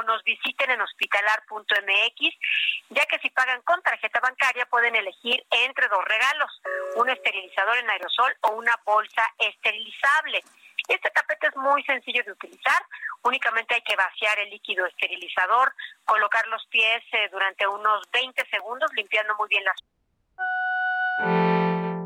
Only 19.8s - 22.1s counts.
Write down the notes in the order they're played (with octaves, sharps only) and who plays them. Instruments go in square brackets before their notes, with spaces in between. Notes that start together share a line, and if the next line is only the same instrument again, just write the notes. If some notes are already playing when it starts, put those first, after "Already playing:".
[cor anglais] F#5
[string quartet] F3 G3 A3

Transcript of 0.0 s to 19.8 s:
nos visiten en hospitalar.mx, ya que si pagan con tarjeta bancaria pueden elegir entre dos regalos, un esterilizador en aerosol o una bolsa esterilizable. Este tapete es muy sencillo de utilizar, únicamente hay que vaciar el líquido esterilizador, colocar los pies eh, durante unos 20 segundos, limpiando muy bien las